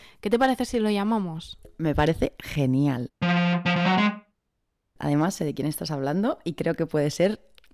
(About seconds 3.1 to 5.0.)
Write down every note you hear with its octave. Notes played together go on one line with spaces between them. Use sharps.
F3
F3
F3
F#3
G#3